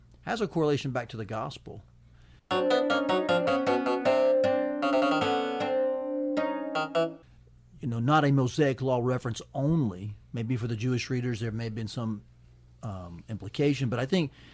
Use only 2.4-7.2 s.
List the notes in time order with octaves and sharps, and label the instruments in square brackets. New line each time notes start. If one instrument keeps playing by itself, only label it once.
[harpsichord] F#3 [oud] C4 D4
[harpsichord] B3 [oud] D4 E4
[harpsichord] A#3 [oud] C#4 D#4
[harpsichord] F#3 [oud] C#4 D#4
[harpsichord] F3 [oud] C4 D4
[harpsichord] C#3 [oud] B3 C#4
[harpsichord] B2 [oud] B3 C#4
[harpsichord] B2
[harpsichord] C3 [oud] C4 D4
[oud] C4 D4
[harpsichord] C#3
C3
C#3
D#3
[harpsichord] D3 [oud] B3 C#4
[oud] C4 D4
C#4 D#4
[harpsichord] D#3
E3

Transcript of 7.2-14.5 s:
You know, not a Mosaic law reference only. Maybe for the Jewish readers, there may have been some um, implication, but I think